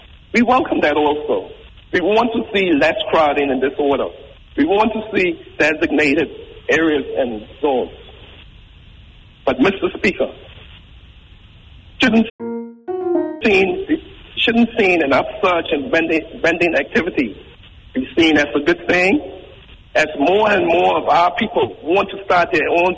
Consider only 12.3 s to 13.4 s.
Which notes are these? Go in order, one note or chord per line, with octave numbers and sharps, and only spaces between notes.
A#3
F#4
F4
D#4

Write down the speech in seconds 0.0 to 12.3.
We welcome that also. We want to see less crowding and disorder. We want to see designated areas and zones. But, Mr. Speaker, shouldn't